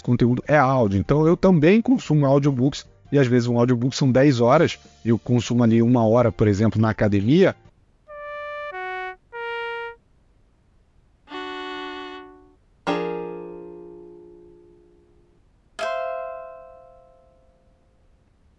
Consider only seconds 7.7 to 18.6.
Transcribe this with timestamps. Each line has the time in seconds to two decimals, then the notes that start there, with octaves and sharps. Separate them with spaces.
8.09 D5
8.72 F#4
9.35 A#4
11.29 D4 F#4
12.87 F3 D4 G#4 A#4
15.79 C5 E5 F5